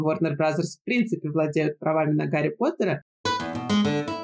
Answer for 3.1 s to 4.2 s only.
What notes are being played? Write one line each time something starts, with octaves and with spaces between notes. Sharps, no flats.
B4
E2
B2
G#3
D3
E4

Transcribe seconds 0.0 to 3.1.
Warner Brothers в принципе владеют правами на Гарри Поттера,